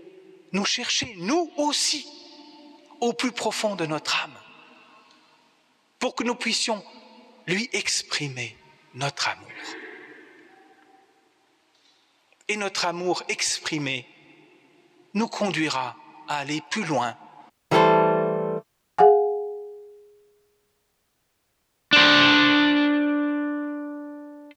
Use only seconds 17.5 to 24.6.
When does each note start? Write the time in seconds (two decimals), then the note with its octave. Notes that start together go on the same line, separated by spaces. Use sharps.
17.71 E3 G3 A3 A#3 A4 C5
18.98 G#4 F5 F#5 G#5
21.93 D4 C5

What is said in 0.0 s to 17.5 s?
nous chercher, nous aussi, au plus profond de notre âme, pour que nous puissions lui exprimer notre amour. Et notre amour exprimé nous conduira à aller plus loin